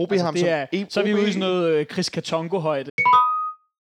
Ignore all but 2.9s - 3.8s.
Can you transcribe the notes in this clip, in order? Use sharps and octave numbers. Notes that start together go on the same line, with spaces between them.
C#7
B5
D#6